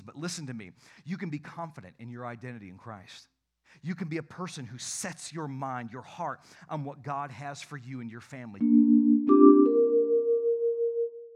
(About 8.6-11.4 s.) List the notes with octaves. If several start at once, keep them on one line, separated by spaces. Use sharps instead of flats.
A#3 D4
A#3 C4 D4 F4 G4 D6
A#4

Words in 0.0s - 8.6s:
But listen to me you can be confident in your identity in Christ. You can be a person who sets your mind, your heart on what God has for you and your family.